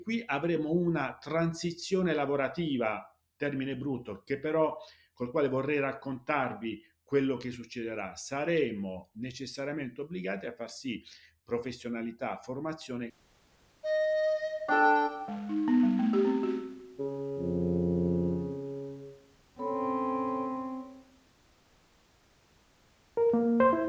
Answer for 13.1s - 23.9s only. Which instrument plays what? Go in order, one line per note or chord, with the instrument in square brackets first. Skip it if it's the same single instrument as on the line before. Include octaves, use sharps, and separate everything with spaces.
[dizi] D#5
[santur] D4 A4 [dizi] G5
[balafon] G#3
D#4
B3
G3
A3
G4
C4
F#4
[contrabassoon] C#3
[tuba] F2
[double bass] C4 C#4 [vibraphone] A4 C#5 B5
[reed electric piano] A#4
A#3
C5
E4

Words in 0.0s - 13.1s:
qui avremo una transizione lavorativa, termine brutto, che però col quale vorrei raccontarvi quello che succederà. Saremo necessariamente obbligati a far sì professionalità, formazione